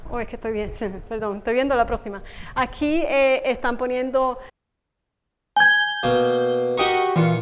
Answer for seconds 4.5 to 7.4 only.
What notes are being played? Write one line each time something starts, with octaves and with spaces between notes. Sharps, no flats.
G#5 G6 G#6
B2 A#3
F#4 G4 A#4 D#5 F#5 C#6
A#2 E3 F4 C#7